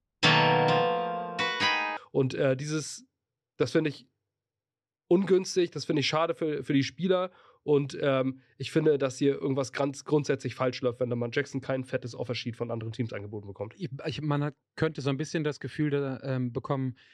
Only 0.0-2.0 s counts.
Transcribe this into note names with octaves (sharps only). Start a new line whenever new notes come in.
B2 D#3 F#3 A3 A#3
F3
F#4 B4
D#4 G#4 G5 B5